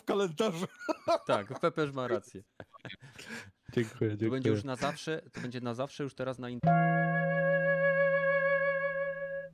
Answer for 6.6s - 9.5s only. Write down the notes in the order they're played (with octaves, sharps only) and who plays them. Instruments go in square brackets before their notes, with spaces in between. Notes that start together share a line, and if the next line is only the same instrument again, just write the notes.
[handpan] E3 F5 [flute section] C#5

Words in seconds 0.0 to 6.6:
kalendarzu. Tak, Pepeż ma rację. Dziękuję, To dziękuję. będzie już na zawsze, to będzie na zawsze już teraz na in,